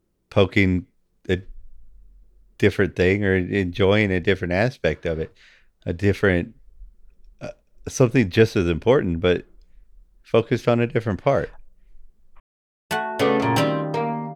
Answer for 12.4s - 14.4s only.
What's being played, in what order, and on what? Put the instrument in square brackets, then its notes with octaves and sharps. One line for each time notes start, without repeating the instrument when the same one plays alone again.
[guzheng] A3 F#4
[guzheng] C#3 [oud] A3 B3 D4
[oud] F#2 A#2
[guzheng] D#3 G3 F4 [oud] C4
[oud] A#3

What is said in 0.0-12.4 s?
poking a different thing or enjoying a different aspect of it, a different uh, something just as important, but focused on a different part.